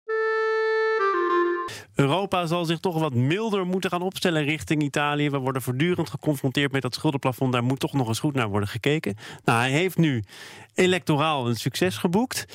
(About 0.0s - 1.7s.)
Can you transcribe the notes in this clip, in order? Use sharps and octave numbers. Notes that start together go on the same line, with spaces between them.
A4
G4
F4
F4
F4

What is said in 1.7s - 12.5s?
Europa zal zich toch wat milder moeten gaan opstellen richting Italië. We worden voortdurend geconfronteerd met dat schuldenplafond. Daar moet toch nog eens goed naar worden gekeken. Nou, hij heeft nu electoraal een succes geboekt.